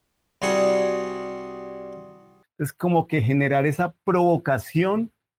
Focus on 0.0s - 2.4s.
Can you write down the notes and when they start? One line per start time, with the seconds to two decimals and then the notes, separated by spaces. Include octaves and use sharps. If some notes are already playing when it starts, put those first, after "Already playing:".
0.42 C2 G3 F#4 G#4 C#6 D#6